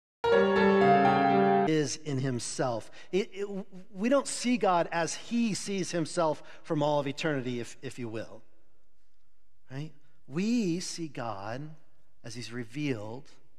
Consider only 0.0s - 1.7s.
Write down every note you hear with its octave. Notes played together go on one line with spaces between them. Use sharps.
A#4
G3 C#5
G3 A4
C#3 F5
C#3 G5
G3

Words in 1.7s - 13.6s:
is in Himself. It, it, we don't see God as He sees Himself from all of eternity, if, if you will. Right? We see God as He's revealed